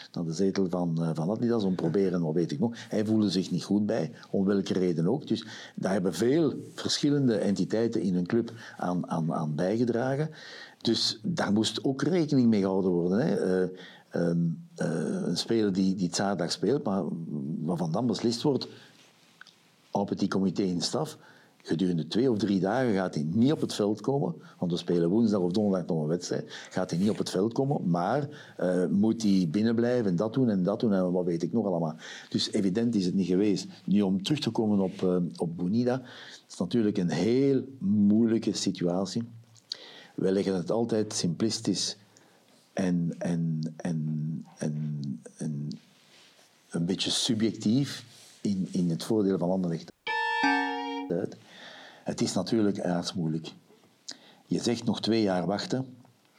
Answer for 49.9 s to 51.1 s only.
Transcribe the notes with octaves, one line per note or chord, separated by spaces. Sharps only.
A#4 A5
C#4 G#5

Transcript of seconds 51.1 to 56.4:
uit. Het is natuurlijk aardsmoeilijk. Je zegt nog twee jaar wachten.